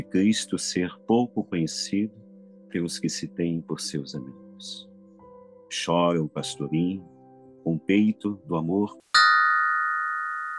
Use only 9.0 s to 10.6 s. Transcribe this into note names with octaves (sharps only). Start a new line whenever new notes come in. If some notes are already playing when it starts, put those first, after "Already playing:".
D#6 F6 F#6 A6 A#6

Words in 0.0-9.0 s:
Cristo ser pouco conhecido pelos que se têm por seus amigos. Chora o pastorinho, com o peito do amor